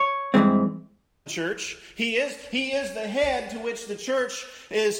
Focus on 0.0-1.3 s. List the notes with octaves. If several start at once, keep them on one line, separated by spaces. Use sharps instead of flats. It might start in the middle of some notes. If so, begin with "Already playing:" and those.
Already playing: C#5
G2 E3 G#3 C4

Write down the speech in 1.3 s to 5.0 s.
church. He is, he is the head to which the church is